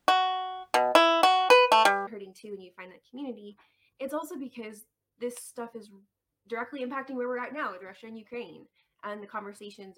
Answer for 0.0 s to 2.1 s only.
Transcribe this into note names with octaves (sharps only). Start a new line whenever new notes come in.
F#4
B2
E4
F#4
B4
A3
G3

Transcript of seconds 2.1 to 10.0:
hurting too and you find that community. It's also because this stuff is directly impacting where we're at now with russia and ukraine and the conversations